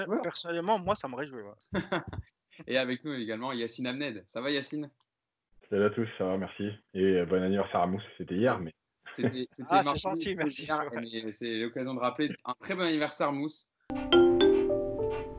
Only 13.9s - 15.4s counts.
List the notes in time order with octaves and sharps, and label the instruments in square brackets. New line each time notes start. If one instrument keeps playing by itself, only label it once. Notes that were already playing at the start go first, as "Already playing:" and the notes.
Already playing: [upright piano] C4 D4
[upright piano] C4 [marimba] F4
[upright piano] D#4 [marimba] G4
[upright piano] D5
A4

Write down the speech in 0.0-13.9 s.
personnellement, moi ça me réjouit. Ouais. Et avec nous également Yacine Amned. Ça va Yacine? Salut à tous, ça va, merci. Et euh, bon anniversaire à Mousse, c'était hier, mais. C'était ah, gentil, merci. C'est l'occasion de rappeler un très bon anniversaire Mousse